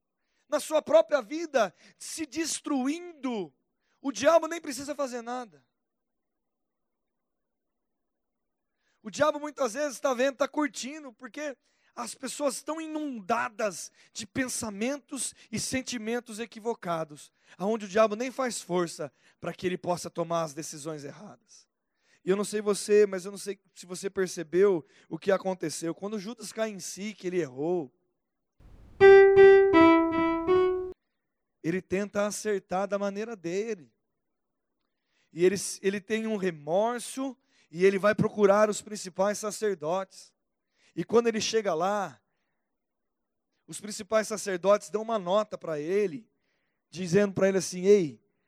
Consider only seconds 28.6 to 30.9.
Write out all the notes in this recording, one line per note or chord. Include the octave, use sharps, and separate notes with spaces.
G4
G4
E4
E4
F#4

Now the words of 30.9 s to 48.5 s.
ele tenta acertar da maneira dele. E ele, ele tem um remorso e ele vai procurar os principais sacerdotes. E quando ele chega lá, os principais sacerdotes dão uma nota para ele, dizendo para ele assim: Ei,